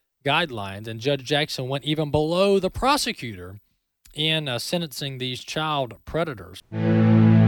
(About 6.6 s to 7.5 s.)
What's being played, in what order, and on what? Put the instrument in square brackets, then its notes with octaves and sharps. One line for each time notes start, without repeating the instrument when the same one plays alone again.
[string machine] A2 E3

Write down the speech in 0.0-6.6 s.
guidelines. And Judge Jackson went even below the prosecutor in uh, sentencing these child predators.